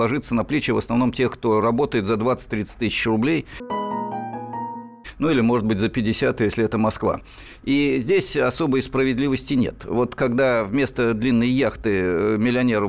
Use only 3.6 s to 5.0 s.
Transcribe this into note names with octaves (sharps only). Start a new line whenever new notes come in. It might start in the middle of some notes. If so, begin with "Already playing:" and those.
Already playing: B3
G#3 B5
A#2 A#5
A#2 G5
B3 G#5
A#3 A#5
A#3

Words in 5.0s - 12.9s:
ну или, может быть, за 50, если это Москва. И здесь особой справедливости нет. Вот когда вместо длинной яхты э, миллионеру